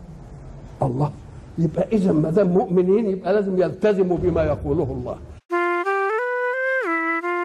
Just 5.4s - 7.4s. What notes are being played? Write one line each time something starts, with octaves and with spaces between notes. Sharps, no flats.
F4
G4
A4
B4
C5
E4
F4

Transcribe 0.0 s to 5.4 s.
الله يبقى إذا ما دام مؤمنين يبقى لازم يلتزموا بما يقوله الله.